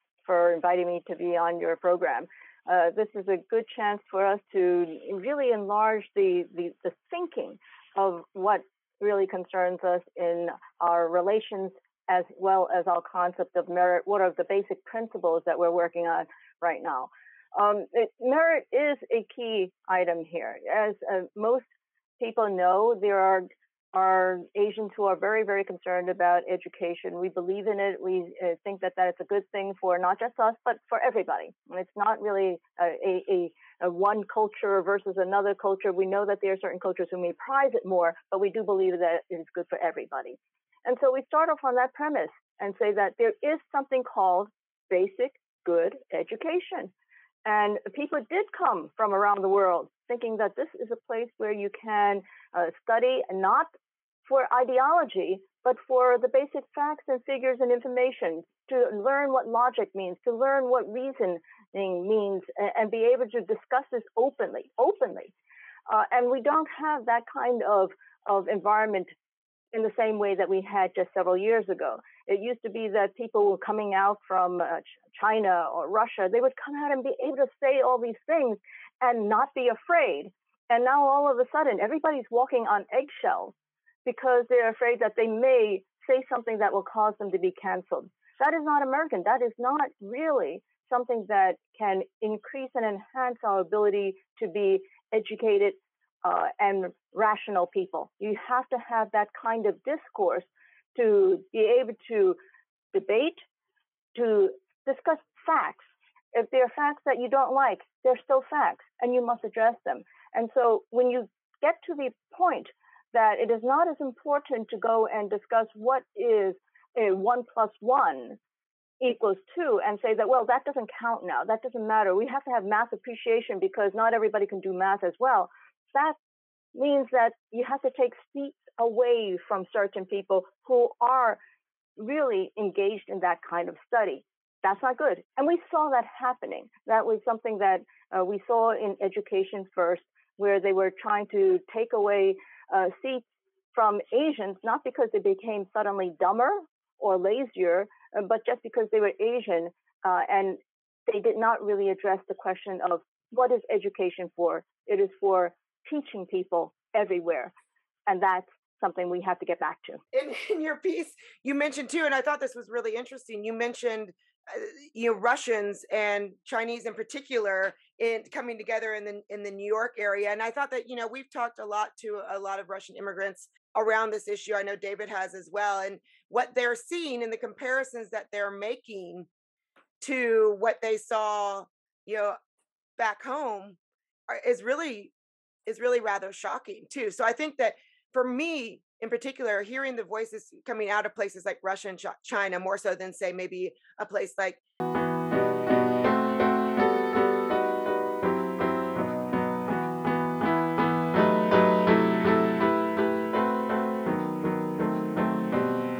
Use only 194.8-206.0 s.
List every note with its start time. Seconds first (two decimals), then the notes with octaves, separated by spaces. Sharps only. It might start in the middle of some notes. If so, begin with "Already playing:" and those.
Already playing: E3 B3 F#4
194.95 E3 B3 F#4
195.31 B2 G3 B3 D#4 F#4
195.67 B2 G3 B3 D#4 F#4
196.04 A3 C4 F#4
196.40 A3 C4 F#4
196.77 G3 B3 F#4 A4
197.13 G3 B3 F#4 A4
197.50 G3 D#4 F#4 B4
197.86 G3 D#4 F#4 B4
198.23 F#3 C4 E4 G4
198.59 F#3 C4 E4 G4
198.95 B2 F#3 B3 D#4
199.32 B2 F#3 B3 D#4
199.68 E3 B3 F#4
200.05 E3 B3 F#4
200.41 E3 B3 E4
200.78 E3 B3 E4
201.14 F#3 A3 D#4 G4 B4
201.51 F#3 A3 D#4 G4 B4
201.87 C3 F#3 A3 E4 A4
202.24 C3 F#3 A3 E4 A4
202.60 A3 E4 G4 B4
202.97 A3 E4 G4 B4
203.33 A3 C4 F#4 B4
203.69 A3 C4 F#4 B4
204.06 D#3 F#3 B3
204.43 D#3 F#3 B3
204.79 D#3 F#3 A3 C4
205.16 D#3 F#3 A3 C4
205.52 B2 G3 C4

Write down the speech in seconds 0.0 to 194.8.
for inviting me to be on your program. Uh, this is a good chance for us to really enlarge the, the, the thinking of what really concerns us in our relations as well as our concept of merit. What are the basic principles that we're working on right now? Um, it, merit is a key item here. As uh, most people know there are are Asians who are very, very concerned about education. We believe in it. We uh, think that that is a good thing for not just us, but for everybody. And it's not really a, a, a, one culture versus another culture. We know that there are certain cultures who may prize it more, but we do believe that it is good for everybody. And so we start off on that premise and say that there is something called basic good education. And people did come from around the world thinking that this is a place where you can uh, study not for ideology, but for the basic facts and figures and information to learn what logic means, to learn what reasoning means, and, and be able to discuss this openly, openly. Uh, and we don't have that kind of, of environment in the same way that we had just several years ago. It used to be that people were coming out from uh, China or Russia, they would come out and be able to say all these things and not be afraid. And now all of a sudden, everybody's walking on eggshells because they're afraid that they may say something that will cause them to be canceled. That is not American. That is not really something that can increase and enhance our ability to be educated uh, and rational people. You have to have that kind of discourse to be able to debate, to discuss facts. If there are facts that you don't like, they're still facts and you must address them. And so when you get to the point that it is not as important to go and discuss what is a one plus one equals two and say that, well, that doesn't count now. That doesn't matter. We have to have math appreciation because not everybody can do math as well. That means that you have to take seats away from certain people who are really engaged in that kind of study. That's not good. And we saw that happening. That was something that uh, we saw in education first, where they were trying to take away uh, seats from Asians, not because they became suddenly dumber or lazier, uh, but just because they were Asian uh, and they did not really address the question of what is education for? It is for teaching people everywhere. And that's something we have to get back to. In, in your piece, you mentioned too, and I thought this was really interesting. You mentioned, uh, you know, Russians and Chinese in particular in coming together in the in the New York area, and I thought that you know we've talked a lot to a lot of Russian immigrants around this issue. I know David has as well, and what they're seeing and the comparisons that they're making to what they saw, you know, back home is really is really rather shocking too. So I think that for me in particular, hearing the voices coming out of places like Russia and China more so than say maybe a place like